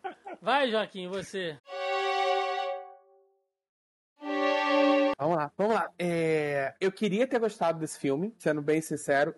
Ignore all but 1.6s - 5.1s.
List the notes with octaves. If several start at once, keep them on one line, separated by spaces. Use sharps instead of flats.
G4 C#5 F#5
D4 G4 C#5